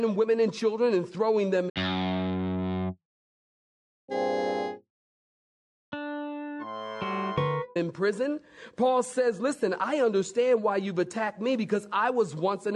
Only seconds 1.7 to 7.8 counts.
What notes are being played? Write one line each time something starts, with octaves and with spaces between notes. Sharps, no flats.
F#2
G2 A#2 C4 G#4
D4
A2 C6
G3 F#4
D3 A#4 B4 C#6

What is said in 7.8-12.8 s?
in prison. Paul says, listen, I understand why you've attacked me because I was once an